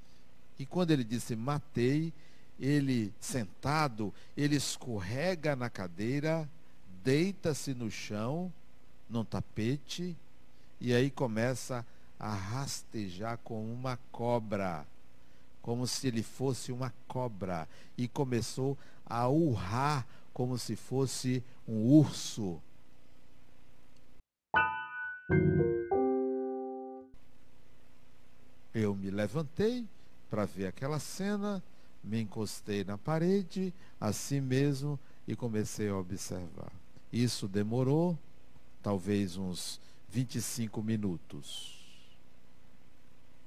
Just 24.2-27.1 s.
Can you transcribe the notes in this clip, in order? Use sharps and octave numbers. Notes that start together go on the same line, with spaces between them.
A5 B5 D#6 F#6 D7 E7
G1 D#2 F#3 E4 G6 C7
F4 A#4
C4 G4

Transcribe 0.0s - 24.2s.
E quando ele disse matei, ele sentado, ele escorrega na cadeira, deita-se no chão, num tapete, e aí começa a rastejar como uma cobra, como se ele fosse uma cobra, e começou a urrar como se fosse um urso.